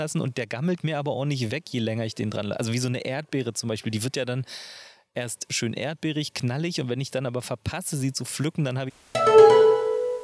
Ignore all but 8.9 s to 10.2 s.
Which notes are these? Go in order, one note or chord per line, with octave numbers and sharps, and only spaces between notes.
E5
A4
G#4
B4